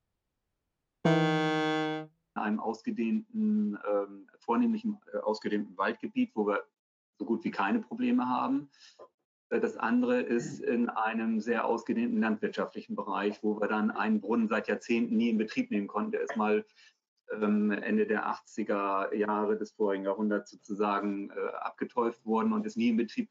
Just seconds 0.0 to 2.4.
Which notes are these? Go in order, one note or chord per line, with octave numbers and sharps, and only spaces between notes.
D#3 E3